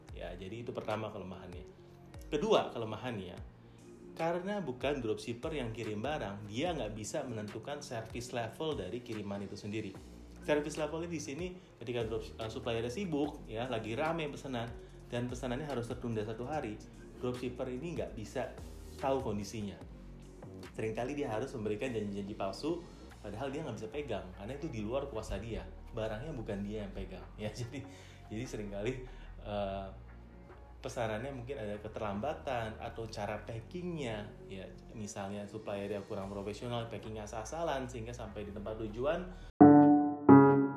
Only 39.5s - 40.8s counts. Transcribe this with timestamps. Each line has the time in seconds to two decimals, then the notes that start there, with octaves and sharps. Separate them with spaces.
39.61 D3
40.29 C#3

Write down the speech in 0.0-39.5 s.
Ya, jadi itu pertama kelemahannya. Kedua kelemahannya, karena bukan dropshipper yang kirim barang, dia nggak bisa menentukan service level dari kiriman itu sendiri. Service levelnya di sini ketika drop uh, supplier sibuk, ya lagi rame pesanan dan pesanannya harus tertunda satu hari, dropshipper ini nggak bisa tahu kondisinya. sering kali dia harus memberikan janji-janji palsu padahal dia nggak bisa pegang karena itu di luar kuasa dia. Barangnya bukan dia yang pegang ya. Jadi jadi sering kali uh, pesanannya mungkin ada keterlambatan atau cara packingnya ya. Misalnya supplier yang kurang profesional packingnya asal-asalan sehingga sampai di tempat tujuan